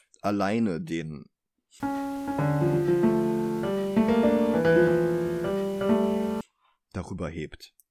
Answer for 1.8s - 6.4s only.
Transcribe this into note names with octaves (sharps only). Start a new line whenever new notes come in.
C#4
C#4
D3
F3
F3
F3
A3
G3
A3
A#3
D4
E3
E3
F3
E3
G3
G3
A3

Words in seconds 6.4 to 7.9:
darüber hebt.